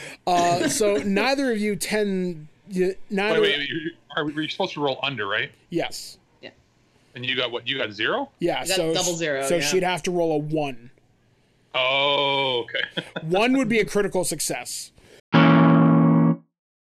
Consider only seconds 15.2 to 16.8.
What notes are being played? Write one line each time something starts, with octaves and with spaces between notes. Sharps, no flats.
E3 A#3 C#4